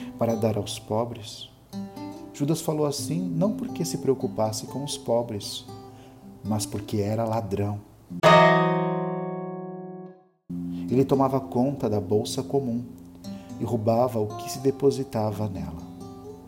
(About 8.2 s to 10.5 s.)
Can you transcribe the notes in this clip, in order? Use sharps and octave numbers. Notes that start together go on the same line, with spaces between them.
E3 F#3 C5 D#5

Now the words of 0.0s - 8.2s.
para dar aos pobres? Judas falou assim não porque se preocupasse com os pobres, mas porque era ladrão.